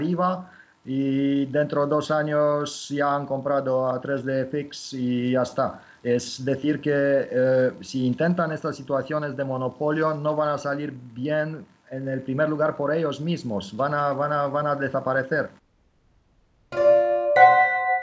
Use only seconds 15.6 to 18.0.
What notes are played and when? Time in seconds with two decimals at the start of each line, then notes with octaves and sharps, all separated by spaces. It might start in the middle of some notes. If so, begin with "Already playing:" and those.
16.72 F4 D5
17.36 C5 F#5 B6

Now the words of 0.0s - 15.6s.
Riva y dentro de dos años ya han comprado a 3D Fix y ya está. Es decir que eh, si intentan estas situaciones de monopolio no van a salir bien en el primer lugar por ellos mismos, van a, van a, van a desaparecer,